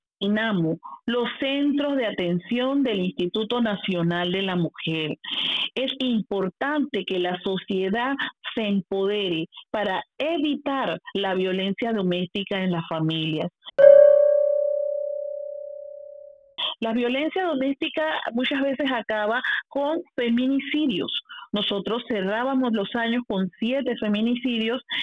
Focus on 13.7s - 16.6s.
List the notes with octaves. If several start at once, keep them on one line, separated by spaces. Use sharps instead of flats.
C#5 D5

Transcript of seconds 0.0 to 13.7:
INAMU, los centros de atención del Instituto Nacional de la Mujer. Es importante que la sociedad se empodere para evitar la violencia doméstica en las familias.